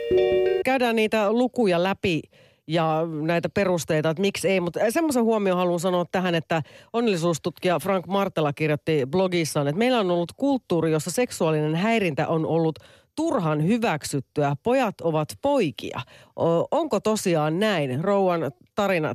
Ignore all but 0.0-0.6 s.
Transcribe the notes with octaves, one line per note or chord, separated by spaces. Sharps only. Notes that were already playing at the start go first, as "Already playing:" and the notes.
Already playing: A#4 D5
F#4
A#4 D5
F#4
G4 A#4